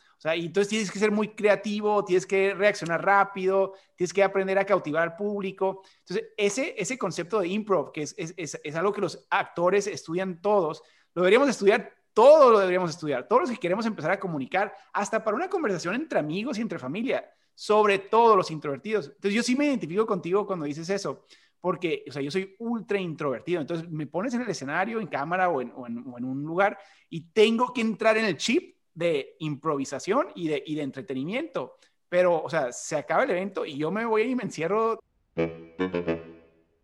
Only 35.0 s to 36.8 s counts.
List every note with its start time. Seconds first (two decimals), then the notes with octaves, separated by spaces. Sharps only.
35.38 E2
35.80 F#2
35.93 F2
36.07 E2